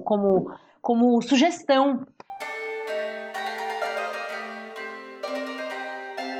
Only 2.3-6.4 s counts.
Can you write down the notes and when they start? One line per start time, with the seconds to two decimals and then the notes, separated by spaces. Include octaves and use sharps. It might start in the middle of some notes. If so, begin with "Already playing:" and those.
Already playing: G5
2.40 D4 A4
2.87 A3 D#4 G4
3.34 A3 D#4 G4 G5 A#5
3.46 F5 A5
3.58 G5 A#5
3.70 F5 A5
3.81 A3 D#4 G4 D5 F5
3.97 C5 D#5
4.13 A#4 D5
4.29 A3 D#4 G4
4.76 C4 G4
5.23 C4 G4 A#4 D5
5.35 A#4 D5
5.46 A#4 D5
5.58 C5 D#5
5.70 C4 G4 G5 A#5
6.17 C4 G4 F5 A5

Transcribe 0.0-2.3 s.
como, como sugestão